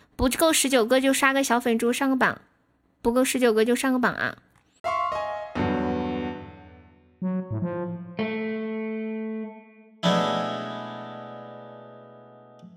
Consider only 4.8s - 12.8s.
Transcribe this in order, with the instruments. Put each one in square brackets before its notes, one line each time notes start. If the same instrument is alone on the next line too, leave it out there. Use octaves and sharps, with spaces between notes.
[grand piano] E5 F5 C6 C#6
D#5 G#5
E2 G2 D3 F#3
[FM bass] F#3
A2
F3
[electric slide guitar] A3
[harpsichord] B2 G#3 A3 C#4 D4 E4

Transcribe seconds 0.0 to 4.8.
不够十九个就刷个小粉猪上个榜，不够十九个就上个榜啊！